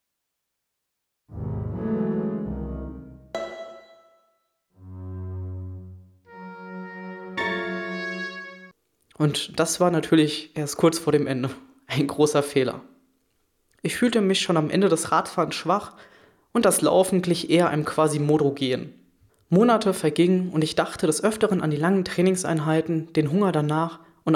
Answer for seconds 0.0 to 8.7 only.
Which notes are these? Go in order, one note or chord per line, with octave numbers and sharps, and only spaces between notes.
G#1 D#2 B2
C#3 E3 F#3 G#3 A3
C2 D#3
E5
F#2
F#3 A#4
F4 A4 C#5 E5 A#5 C#6 A6